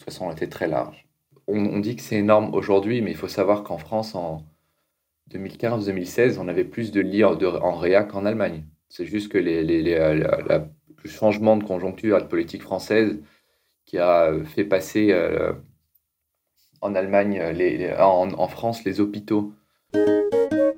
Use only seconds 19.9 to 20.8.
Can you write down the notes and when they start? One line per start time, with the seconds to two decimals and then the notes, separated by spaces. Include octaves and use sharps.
19.94 D#4 G#4
20.07 D#4
20.32 C#4 A#4
20.51 D#4
20.57 C#5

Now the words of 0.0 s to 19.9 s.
façon, on était très large. On, dit que c'est énorme aujourd'hui, mais il faut savoir qu'en France, en 2015-2016, on avait plus de lits en, en réa qu'en Allemagne. C'est juste que les, les, euh, le changement de conjoncture de politique française qui a fait passer euh, en Allemagne, les, en, France, les hôpitaux